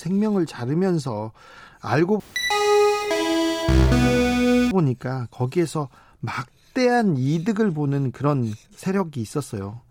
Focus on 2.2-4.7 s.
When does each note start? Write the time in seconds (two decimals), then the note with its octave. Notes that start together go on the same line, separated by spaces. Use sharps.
2.36 B6
2.50 G#4
3.11 E4
3.68 C2
3.92 B3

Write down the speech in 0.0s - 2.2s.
생명을 자르면서 알고